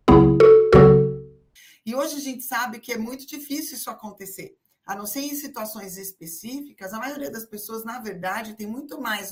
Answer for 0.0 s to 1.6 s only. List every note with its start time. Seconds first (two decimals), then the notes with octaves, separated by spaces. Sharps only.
0.08 C#2 C#3 F#3 B3 E4 G#4
0.40 F#4 A4
0.73 C#2 C#3 F#3 B3 F#4 A4